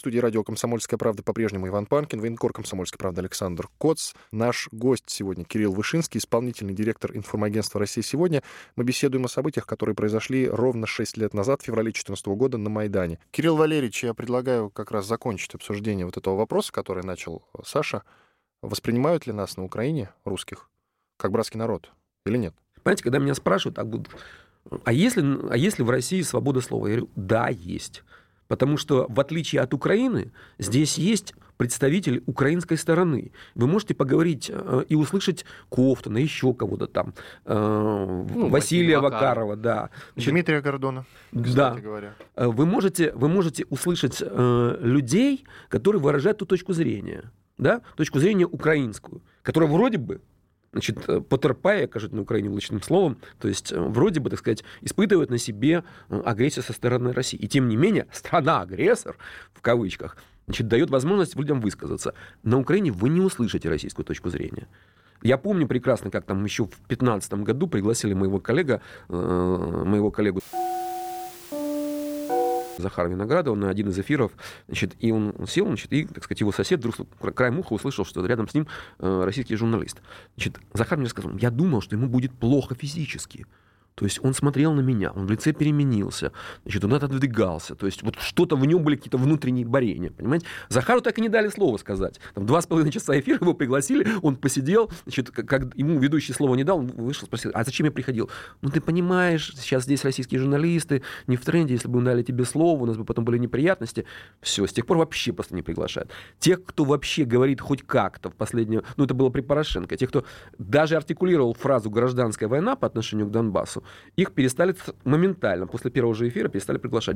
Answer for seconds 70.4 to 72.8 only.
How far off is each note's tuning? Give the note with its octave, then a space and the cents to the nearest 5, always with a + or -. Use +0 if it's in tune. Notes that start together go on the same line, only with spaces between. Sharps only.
F4 +0 F#5 +0
D4 -5 D5 +0
F4 +0 B4 -20 F#5 +25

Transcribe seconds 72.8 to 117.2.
Захара Виноградова на один из эфиров, значит, и он сел, значит, и, так сказать, его сосед вдруг краем уха услышал, что рядом с ним э, российский журналист. Значит, Захар мне сказал, я думал, что ему будет плохо физически. То есть он смотрел на меня, он в лице переменился, значит, он отодвигался. То есть вот что-то в нем были какие-то внутренние борения, понимаете? Захару так и не дали слова сказать. Там два с половиной часа эфира его пригласили, он посидел, значит, как ему ведущий слово не дал, он вышел, спросил, а зачем я приходил? Ну, ты понимаешь, сейчас здесь российские журналисты, не в тренде, если бы мы дали тебе слово, у нас бы потом были неприятности. Все, с тех пор вообще просто не приглашают. Тех, кто вообще говорит хоть как-то в последнюю, ну, это было при Порошенко, тех, кто даже артикулировал фразу «гражданская война» по отношению к Донбассу, их перестали моментально, после первого же эфира перестали приглашать.